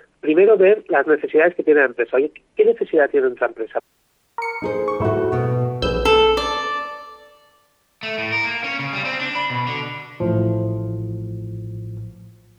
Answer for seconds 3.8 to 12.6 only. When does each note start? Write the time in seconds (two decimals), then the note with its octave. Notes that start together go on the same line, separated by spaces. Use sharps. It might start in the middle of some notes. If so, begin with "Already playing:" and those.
4.38 A#4 C#7
4.62 D#4 G#4 C5
4.88 C#6
5.00 G#2 A3 E4 F#4
5.32 B2
5.82 A#1 G#4 B4 E6 G6
6.05 A4
6.37 D5
8.03 A3
8.18 A2
8.32 A#4
8.44 A#3
8.64 C#4
8.79 C#3
8.93 G3
9.05 C4
9.20 D4
9.35 B5
9.50 B2
9.67 D3
10.20 A1 A2 F3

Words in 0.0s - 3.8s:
primero ver las necesidades que tiene la empresa. Oye, ¿qué necesidad tiene nuestra empresa?